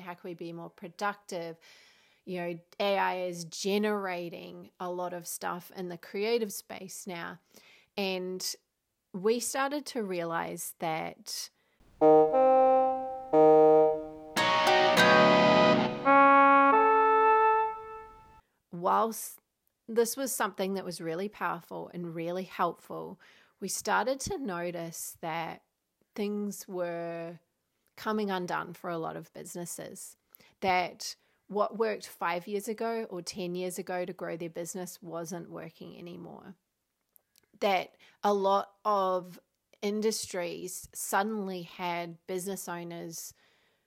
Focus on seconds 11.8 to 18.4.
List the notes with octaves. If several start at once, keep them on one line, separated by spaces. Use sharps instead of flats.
D#3
C4
D#3
F#3 D#4 F#4 C#5
F#4 G4 D#5
D2 B2 F#3 B4 C#5 D#5 D#6 G6
C#4
A4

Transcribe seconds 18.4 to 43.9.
whilst this was something that was really powerful and really helpful. We started to notice that things were coming undone for a lot of businesses. That what worked five years ago or 10 years ago to grow their business wasn't working anymore. That a lot of industries suddenly had business owners